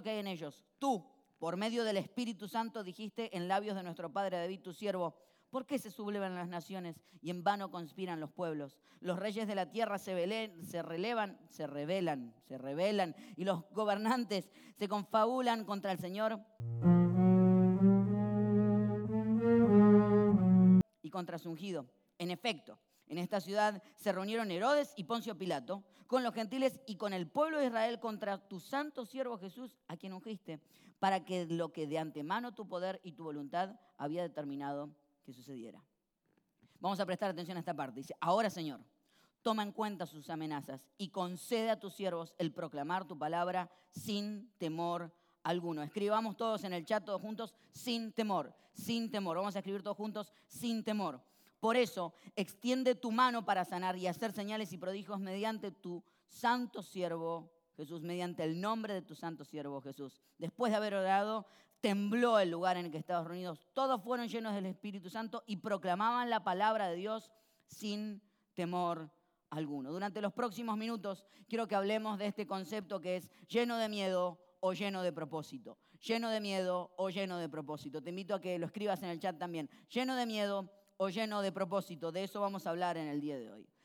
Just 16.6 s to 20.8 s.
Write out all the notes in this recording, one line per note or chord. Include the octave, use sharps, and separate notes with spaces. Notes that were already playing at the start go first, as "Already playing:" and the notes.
Already playing: A#2
F3
F#3
A#2 G3
G#3
A#2 A3
A#3
G#3
A#2 F#3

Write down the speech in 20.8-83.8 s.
y contra su ungido. En efecto, en esta ciudad se reunieron Herodes y Poncio Pilato con los gentiles y con el pueblo de Israel contra tu santo siervo Jesús, a quien ungiste, para que lo que de antemano tu poder y tu voluntad había determinado que sucediera. Vamos a prestar atención a esta parte. Dice, ahora Señor, toma en cuenta sus amenazas y concede a tus siervos el proclamar tu palabra sin temor alguno. Escribamos todos en el chat, todos juntos, sin temor, sin temor. Vamos a escribir todos juntos, sin temor. Por eso, extiende tu mano para sanar y hacer señales y prodigios mediante tu santo siervo Jesús, mediante el nombre de tu santo siervo Jesús. Después de haber orado, tembló el lugar en el que estaban reunidos. Todos fueron llenos del Espíritu Santo y proclamaban la palabra de Dios sin temor alguno. Durante los próximos minutos quiero que hablemos de este concepto que es lleno de miedo o lleno de propósito. Lleno de miedo o lleno de propósito. Te invito a que lo escribas en el chat también. Lleno de miedo o lleno de propósito. De eso vamos a hablar en el día de hoy.